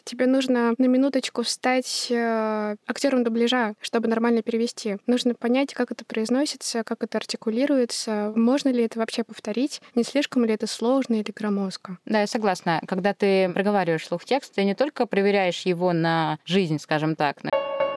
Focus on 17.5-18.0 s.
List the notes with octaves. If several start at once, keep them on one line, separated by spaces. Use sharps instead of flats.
C#5
C#5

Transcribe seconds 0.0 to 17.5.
Тебе нужно на минуточку стать э, актером дубляжа, чтобы нормально перевести. Нужно понять, как это произносится, как это артикулируется, можно ли это вообще повторить, не слишком ли это сложно или громоздко. Да, я согласна. Когда ты проговариваешь слух текст, ты не только проверяешь его на жизнь, скажем так, но